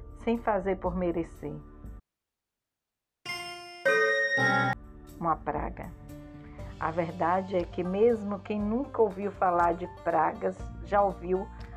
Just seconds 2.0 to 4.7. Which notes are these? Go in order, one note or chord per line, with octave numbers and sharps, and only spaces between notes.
F4 C6
A4 C5 C#5 A#6
B1 G3 C4 C#4